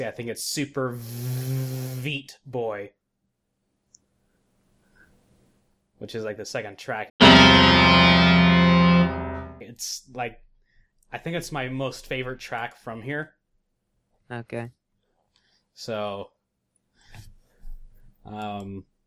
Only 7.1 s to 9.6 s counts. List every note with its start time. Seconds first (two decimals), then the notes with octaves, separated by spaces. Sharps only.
7.21 E1 C2 F3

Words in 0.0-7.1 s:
I think it's Super VVVVVVeat Boy, which is like the second track.